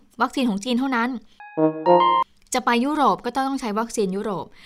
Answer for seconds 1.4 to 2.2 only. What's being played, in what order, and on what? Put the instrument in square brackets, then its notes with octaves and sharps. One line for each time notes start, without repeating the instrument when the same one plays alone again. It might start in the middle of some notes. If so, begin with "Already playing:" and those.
Already playing: [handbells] G#5
[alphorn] D#3
[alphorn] F3 [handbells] A#5
[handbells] C6